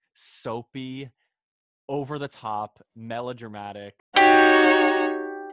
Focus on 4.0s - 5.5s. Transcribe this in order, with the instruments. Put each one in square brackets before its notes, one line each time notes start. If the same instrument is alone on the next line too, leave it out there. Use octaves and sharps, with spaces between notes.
[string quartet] D#4 F#4 C#5 [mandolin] G4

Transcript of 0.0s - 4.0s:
soapy, over the top, melodramatic.